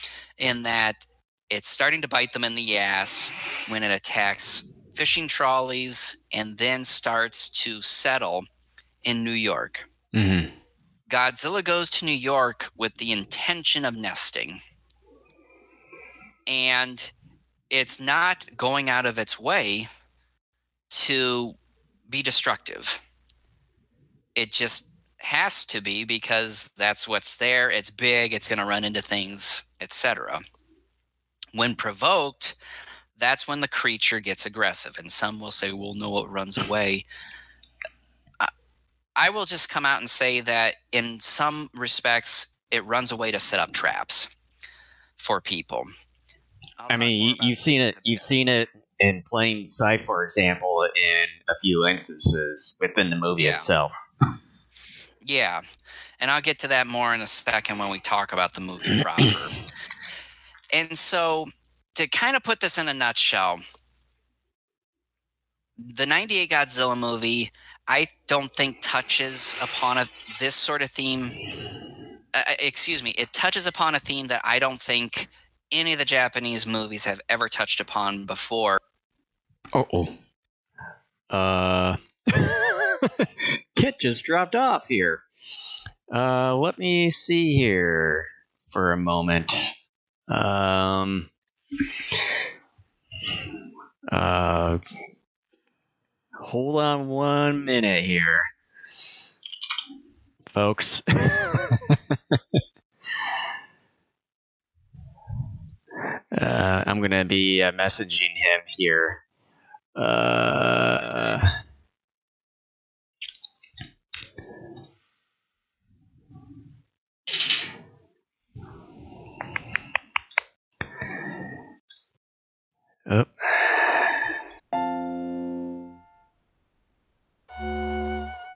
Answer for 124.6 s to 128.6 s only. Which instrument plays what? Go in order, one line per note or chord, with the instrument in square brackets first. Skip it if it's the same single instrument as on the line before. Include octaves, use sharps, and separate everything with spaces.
[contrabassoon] F2 [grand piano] F5 A5
[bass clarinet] D2 [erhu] F#5